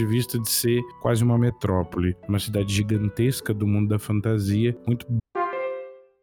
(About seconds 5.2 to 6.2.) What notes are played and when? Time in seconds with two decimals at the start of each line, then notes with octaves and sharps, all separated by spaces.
5.35 F4 G4
5.53 C5